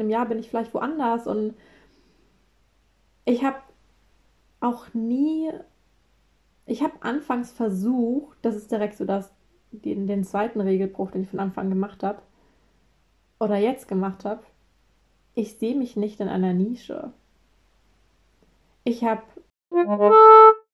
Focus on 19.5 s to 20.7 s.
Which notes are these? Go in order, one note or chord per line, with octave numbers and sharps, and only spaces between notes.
F4
G#3
G#3
A4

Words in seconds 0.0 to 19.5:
einem Jahr bin ich vielleicht woanders. Und ich habe auch nie, ich habe anfangs versucht, das ist direkt so das, den, den zweiten Regelbruch, den ich von Anfang gemacht habe, oder jetzt gemacht habe, ich sehe mich nicht in einer Nische. Ich habe